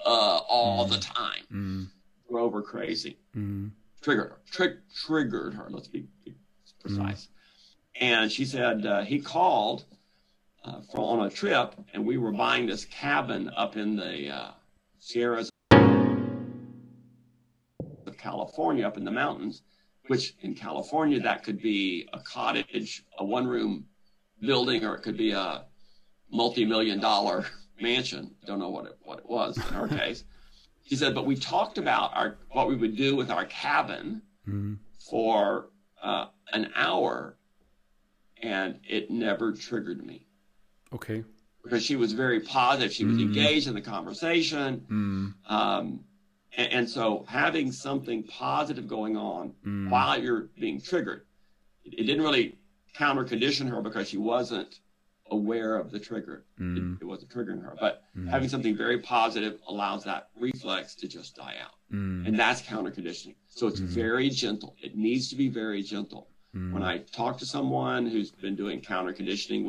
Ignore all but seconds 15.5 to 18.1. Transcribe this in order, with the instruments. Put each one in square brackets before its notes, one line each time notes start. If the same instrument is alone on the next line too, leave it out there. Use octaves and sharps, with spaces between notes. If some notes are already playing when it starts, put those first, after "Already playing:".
[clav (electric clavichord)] G#2 B2 F3 A#3 C#4